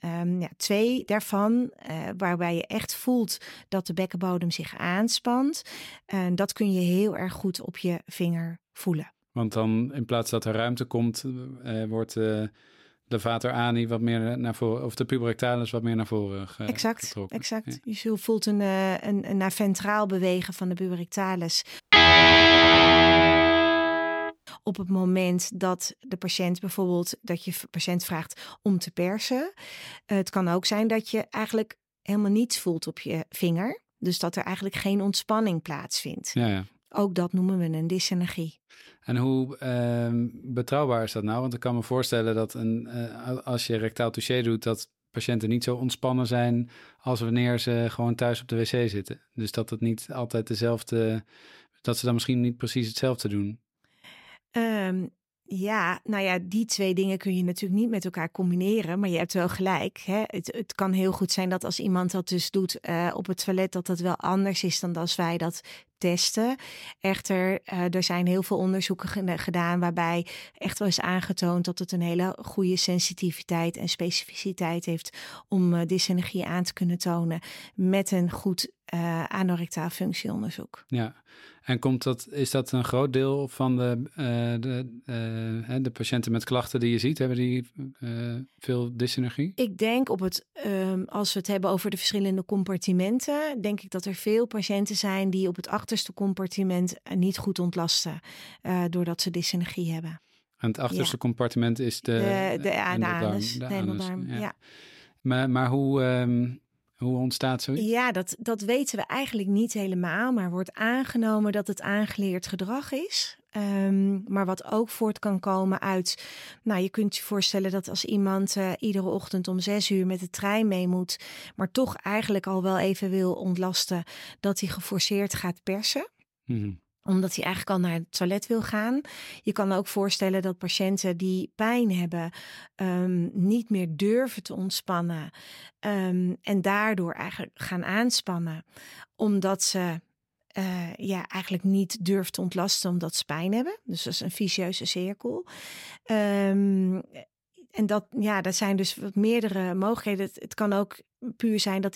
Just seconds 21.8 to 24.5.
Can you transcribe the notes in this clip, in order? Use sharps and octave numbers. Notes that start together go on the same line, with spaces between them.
E4 G#4